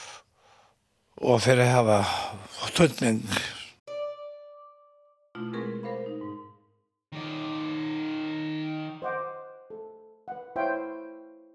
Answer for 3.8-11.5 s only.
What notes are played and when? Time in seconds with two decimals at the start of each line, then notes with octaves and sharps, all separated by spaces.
3.87 D5
5.35 B2 A3 D4 E4 F4
5.53 G#3 C4 G#4 A#4 B4 C#6
5.83 A#4 C5 F5 B5
6.06 D#4
6.21 G#2
7.12 D#3 D5
9.02 C5 D#5 F#5 D6
9.70 A4
10.28 B4 F#5
10.56 E4 C5 C#5 E5 F5 G5